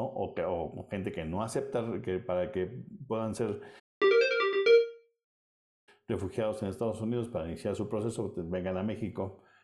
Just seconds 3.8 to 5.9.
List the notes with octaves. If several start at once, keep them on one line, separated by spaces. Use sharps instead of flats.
G4
A#4
C5
A#4
G4
G4
A#4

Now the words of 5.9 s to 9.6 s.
refugiados en Estados Unidos para iniciar su proceso, vengan a México